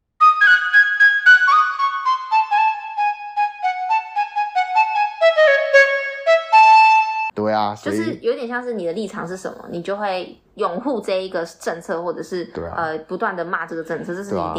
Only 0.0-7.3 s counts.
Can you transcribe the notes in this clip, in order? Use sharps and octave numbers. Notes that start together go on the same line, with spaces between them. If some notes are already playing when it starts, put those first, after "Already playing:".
D#6
G#6
F#6
G#6
G#6
F#6
C#6
D#6
C#6
C6
A5
G#5
A5
G#5
G#5
F#5
A5
G#5
G#5
F#5
A5
G#5
E5
D#5
C#5
C#5
E5
A5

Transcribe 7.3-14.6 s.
对啊，就是有点像是你的立场是什么，你就会拥护这一个政策，或者是对啊，呃不断的骂这个政策，这是一定的。